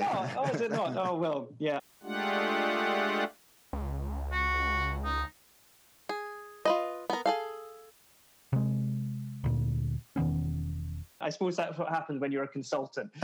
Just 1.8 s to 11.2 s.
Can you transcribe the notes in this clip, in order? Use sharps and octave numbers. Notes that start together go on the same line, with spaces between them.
G#3 A3 D4 F4 G4 F#5
C#2
F#4
D#4
G#4
F4 B4 D#5
B3 A#4
G#4 A4 F5
C3 G#3
D2 A#2
E1 D#3 B3 C#4